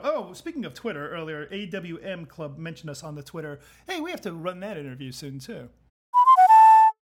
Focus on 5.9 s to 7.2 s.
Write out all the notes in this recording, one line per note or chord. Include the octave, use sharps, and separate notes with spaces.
B5
C6
F#5
A5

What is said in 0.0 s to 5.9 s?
Oh, speaking of Twitter, earlier AWM Club mentioned us on the Twitter. Hey, we have to run that interview soon too.